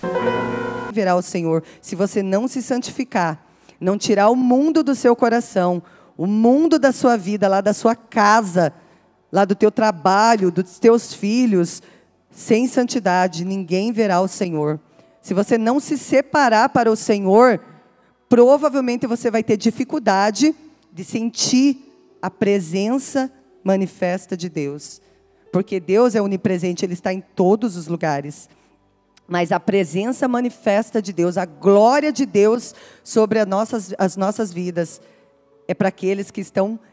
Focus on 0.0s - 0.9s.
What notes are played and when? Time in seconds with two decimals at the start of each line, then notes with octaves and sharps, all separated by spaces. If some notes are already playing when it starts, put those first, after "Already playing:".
0.03 F#3 C5
0.15 B4
0.19 A#2 A#4
0.26 B4
0.34 C2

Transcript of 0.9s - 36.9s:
verá o Senhor. Se você não se santificar, não tirar o mundo do seu coração, o mundo da sua vida, lá da sua casa, lá do teu trabalho, dos teus filhos, sem santidade, ninguém verá o Senhor. Se você não se separar para o Senhor, provavelmente você vai ter dificuldade de sentir a presença manifesta de Deus. Porque Deus é onipresente, Ele está em todos os lugares. Mas a presença manifesta de Deus, a glória de Deus sobre as nossas, as nossas vidas, é para aqueles que estão